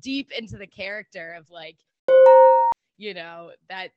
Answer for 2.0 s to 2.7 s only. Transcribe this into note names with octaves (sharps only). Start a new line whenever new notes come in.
C5
A#5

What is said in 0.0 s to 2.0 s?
deep into the character of like